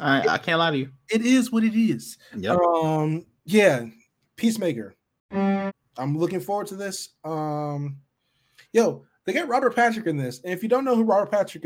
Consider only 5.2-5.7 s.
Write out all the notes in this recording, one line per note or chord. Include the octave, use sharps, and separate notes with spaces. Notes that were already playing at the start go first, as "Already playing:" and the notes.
G3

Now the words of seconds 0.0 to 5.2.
I, I can't lie to you. it is what it is. Yep. Um, yeah, Peacemaker.